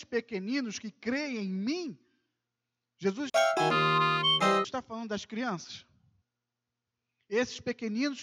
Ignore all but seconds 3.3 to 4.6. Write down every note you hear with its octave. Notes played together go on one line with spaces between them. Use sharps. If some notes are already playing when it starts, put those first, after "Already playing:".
C#5 E5 F5 G5 C#6
D#3 E4 F#4 G#5
D#2 F4 C6 D#6
F4
C#6 G7
E3 G3 C5 D#5 E6 C7